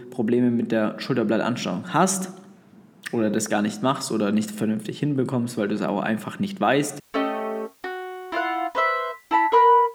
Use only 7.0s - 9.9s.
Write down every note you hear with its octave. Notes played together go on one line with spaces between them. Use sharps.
A3 C#4 G4 D#5
F#4
E4 F4 F5 F#5
B4 C5 E5
E4 A5 B5
A#4 B4 B5 F#6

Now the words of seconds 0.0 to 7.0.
Probleme mit der Schulterblattansteuerung hast oder das gar nicht machst oder nicht vernünftig hinbekommst, weil du es auch einfach nicht weißt,